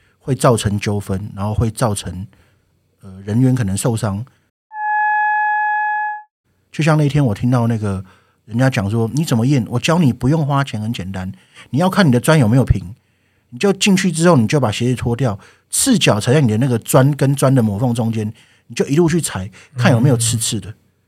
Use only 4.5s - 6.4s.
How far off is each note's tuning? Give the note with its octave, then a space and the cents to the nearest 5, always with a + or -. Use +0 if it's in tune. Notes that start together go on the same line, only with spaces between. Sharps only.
G#5 +30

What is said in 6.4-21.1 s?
就像那天我听到那个人家讲说，你怎么验？我教你不用花钱，很简单。你要看你的砖有没有平，你就进去之后，你就把鞋子脱掉，赤脚踩在你的那个砖跟砖的磨缝中间，你就一路去踩，看有没有刺刺的、